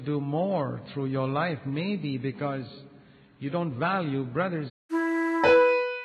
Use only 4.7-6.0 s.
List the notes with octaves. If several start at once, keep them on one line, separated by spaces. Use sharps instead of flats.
E4
B4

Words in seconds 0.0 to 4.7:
do more through your life may be because you don't value brothers